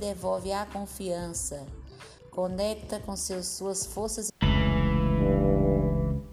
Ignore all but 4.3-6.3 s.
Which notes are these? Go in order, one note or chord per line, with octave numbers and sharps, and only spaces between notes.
F1 C#2 E3 A3
G2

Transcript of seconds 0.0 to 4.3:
devolve a confiança, conecta com seus, suas forças